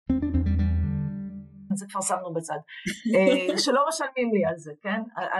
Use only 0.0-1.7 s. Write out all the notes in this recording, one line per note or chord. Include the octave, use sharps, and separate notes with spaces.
E2 C4
D4
E2 C4
G3
E2 G3
D3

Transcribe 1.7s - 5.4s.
זה כבר שמנו בצד. אה, שלא משלמים לי על זה, כן?